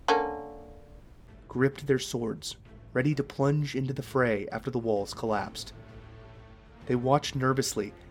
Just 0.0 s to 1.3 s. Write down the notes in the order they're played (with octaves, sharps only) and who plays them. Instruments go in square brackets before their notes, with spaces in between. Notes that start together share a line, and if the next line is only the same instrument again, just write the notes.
[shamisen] D3 A#3 C#4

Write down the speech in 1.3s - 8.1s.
gripped their swords, ready to plunge into the fray after the walls collapsed. They watched nervously